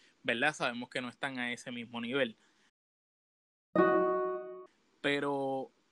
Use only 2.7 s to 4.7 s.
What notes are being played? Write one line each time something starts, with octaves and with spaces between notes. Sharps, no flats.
F#4 D#5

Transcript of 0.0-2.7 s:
¿verdad? Sabemos que no están a ese mismo nivel.